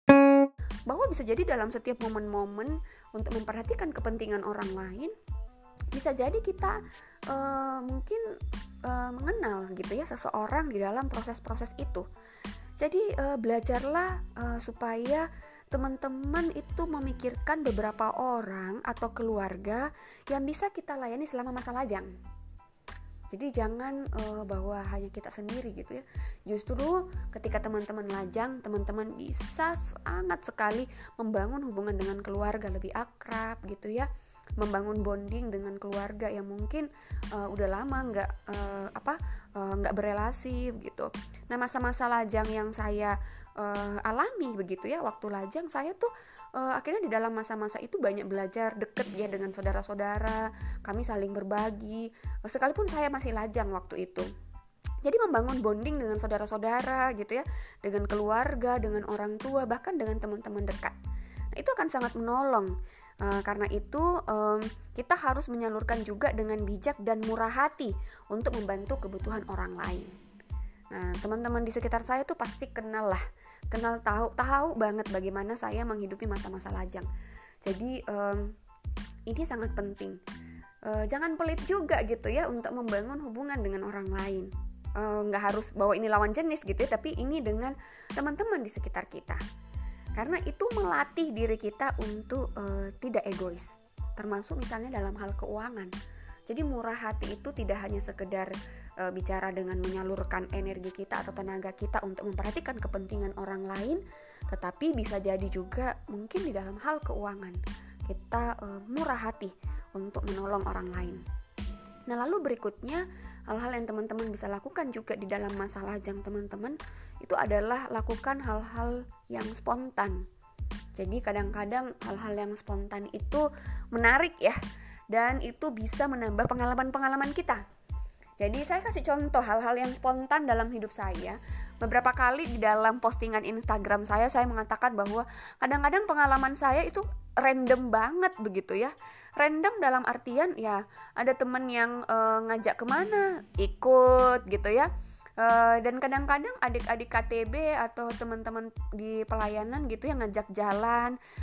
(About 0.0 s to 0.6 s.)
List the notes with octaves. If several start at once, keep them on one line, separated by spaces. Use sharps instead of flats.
C#4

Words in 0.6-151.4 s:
bahwa bisa jadi dalam setiap momen-momen untuk memperhatikan kepentingan orang lain bisa jadi kita uh, mungkin uh, mengenal gitu ya seseorang di dalam proses-proses itu. Jadi uh, belajarlah uh, supaya teman-teman itu memikirkan beberapa orang atau keluarga yang bisa kita layani selama masa lajang. Jadi jangan uh, bahwa hanya kita sendiri gitu ya. Justru ketika teman-teman lajang, teman-teman bisa sangat sekali membangun hubungan dengan keluarga lebih akrab gitu ya membangun bonding dengan keluarga yang mungkin uh, udah lama nggak uh, apa nggak uh, berelasi gitu. Nah masa-masa lajang yang saya uh, alami begitu ya waktu lajang saya tuh uh, akhirnya di dalam masa-masa itu banyak belajar deket ya dengan saudara-saudara kami saling berbagi sekalipun saya masih lajang waktu itu. Jadi membangun bonding dengan saudara-saudara gitu ya dengan keluarga dengan orang tua bahkan dengan teman-teman dekat. Nah, itu akan sangat menolong uh, karena itu um, kita harus menyalurkan juga dengan bijak dan murah hati untuk membantu kebutuhan orang lain. Nah teman-teman di sekitar saya tuh pasti kenal lah kenal tahu tahu banget bagaimana saya menghidupi masa-masa lajang. Jadi um, ini sangat penting. Uh, jangan pelit juga gitu ya untuk membangun hubungan dengan orang lain. Nggak uh, harus bawa ini lawan jenis gitu ya tapi ini dengan teman-teman di sekitar kita. Karena itu melatih diri kita untuk uh, tidak egois termasuk misalnya dalam hal keuangan. Jadi murah hati itu tidak hanya sekedar e, bicara dengan menyalurkan energi kita atau tenaga kita untuk memperhatikan kepentingan orang lain, tetapi bisa jadi juga mungkin di dalam hal keuangan kita uh, murah hati untuk menolong orang lain. Nah, lalu berikutnya hal-hal yang teman-teman bisa lakukan juga di dalam masa lajang teman-teman itu adalah lakukan hal-hal yang spontan. Jadi kadang-kadang hal-hal yang spontan itu menarik ya dan itu bisa menambah pengalaman-pengalaman kita. Jadi saya kasih contoh hal-hal yang spontan dalam hidup saya. Beberapa kali di dalam postingan Instagram saya saya mengatakan bahwa kadang-kadang pengalaman saya itu random banget begitu ya. Random dalam artian ya ada temen yang uh, ngajak ke mana ikut gitu ya. Uh, dan kadang-kadang adik-adik KTB atau teman-teman di pelayanan gitu yang ngajak jalan